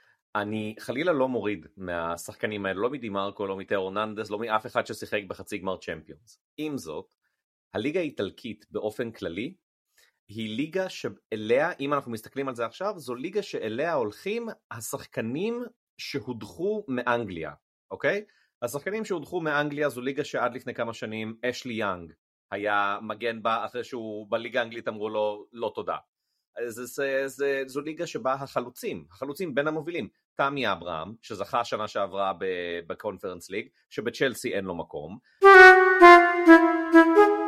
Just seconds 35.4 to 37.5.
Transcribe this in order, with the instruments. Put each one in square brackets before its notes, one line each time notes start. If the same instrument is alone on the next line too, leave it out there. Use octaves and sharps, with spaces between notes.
[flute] G4
F#4
F4
E4
E4
G#4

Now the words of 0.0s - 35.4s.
אני חלילה לא מוריד מהשחקנים האלה, לא מדימרקו, לא מתאו אורננדס, לא מאף אחד ששיחק בחצי גמר צ'מפיונס. עם זאת, הליגה האיטלקית באופן כללי היא ליגה שאליה, אם אנחנו מסתכלים על זה עכשיו, זו ליגה שאליה הולכים השחקנים שהודחו מאנגליה, אוקיי? השחקנים שהודחו מאנגליה זו ליגה שעד לפני כמה שנים אשלי יאנג היה מגן בה אחרי שהוא בליגה האנגלית אמרו לו לא תודה. זה, זה, זה, זו ליגה שבה החלוצים, החלוצים בין המובילים, תמי אברהם שזכה שנה שעברה בקונפרנס ליג, שבצ'לסי אין לו מקום,